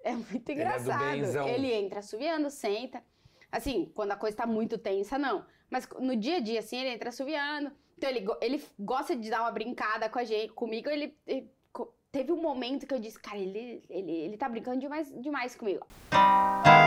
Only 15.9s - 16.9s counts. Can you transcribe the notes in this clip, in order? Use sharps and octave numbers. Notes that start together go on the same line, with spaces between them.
G3 C4 D#4
D#3 G#3 B3 E4 F5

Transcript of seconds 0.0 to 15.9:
É muito é do engraçado. benzão. Ele entra assoviando, senta. Assim, quando a coisa tá muito tensa, não. Mas no dia a dia, assim, ele entra assoviando. Então ele, ele gosta de dar uma brincada com a gente. Comigo, ele, ele teve um momento que eu disse, cara, ele, ele, ele tá brincando demais, demais comigo.